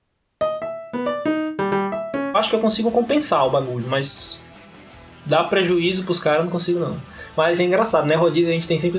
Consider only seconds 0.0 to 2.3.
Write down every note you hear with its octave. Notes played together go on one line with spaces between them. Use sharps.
D#5
E5
B3
D5
D#4
G3
G3
E5
C#4